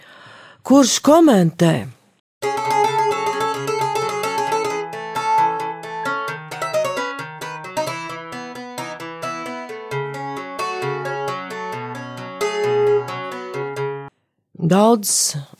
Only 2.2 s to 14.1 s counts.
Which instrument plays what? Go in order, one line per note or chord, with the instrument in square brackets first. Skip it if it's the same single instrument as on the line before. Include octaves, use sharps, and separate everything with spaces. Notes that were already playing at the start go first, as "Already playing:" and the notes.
[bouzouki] C#4 G#4
A4
C#3
G#4
C#3 A4
G#4
F#3 A4
G#4
C#4
A4
C#3 G#4
A4
C#3 G#4
A4
F#3
G#4
C#4 A4
G#4
E3 A4
G#4
E3
A3
C#4 A4
E3
E3
A3
C#4
D#3
D#3 F#5
E5
F#3 D#5
C#5
C#4 B4
D#3
D#3 B4
F#3
D#4
E3 E4
E3
B3
B3
E3 D#4
E3
B3 E4
B3
A3
C#3
C#4
F#3
A3 F#4
C#3
C#4
F#3
A3
B2
C#4
F#3
A3 G#4
B2
C#4
F#3
B3
C#3
C#3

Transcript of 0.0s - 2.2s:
kurš komentē